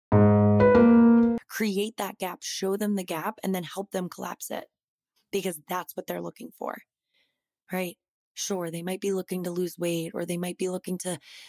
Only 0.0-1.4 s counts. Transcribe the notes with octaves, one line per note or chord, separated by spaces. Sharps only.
G#2
B4
A#3